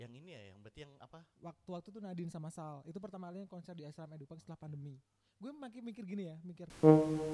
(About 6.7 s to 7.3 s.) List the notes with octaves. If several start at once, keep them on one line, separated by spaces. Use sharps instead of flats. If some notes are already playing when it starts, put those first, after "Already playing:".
D#3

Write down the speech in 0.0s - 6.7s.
Yang ini ya yang berarti yang apa? waktu-waktu tuh Nadine sama Sal. Itu pertama kalinya konser di Asram Edupak setelah pandemi. Gue makin mikir gini ya mikir.